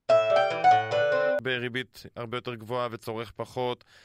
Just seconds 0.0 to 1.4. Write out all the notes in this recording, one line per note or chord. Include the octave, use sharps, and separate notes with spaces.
A2 E5
G3
G5
E3
F#5
A2
D3 B4
C4